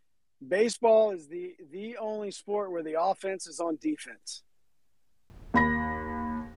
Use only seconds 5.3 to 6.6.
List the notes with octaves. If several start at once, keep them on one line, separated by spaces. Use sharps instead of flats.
D#2 B5 A#6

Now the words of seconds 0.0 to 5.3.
baseball is the the only sport where the offense is on defense.